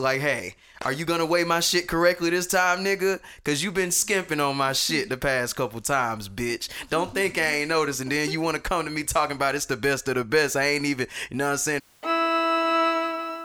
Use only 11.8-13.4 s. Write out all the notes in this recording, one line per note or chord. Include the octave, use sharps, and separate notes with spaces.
E4 E6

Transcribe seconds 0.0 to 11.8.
Like, hey, are you gonna weigh my shit correctly this time, nigga? Cause you been skimping on my shit the past couple times, bitch. Don't think I ain't noticed. And then you wanna come to me talking about it's the best of the best. I ain't even, you know what I'm saying?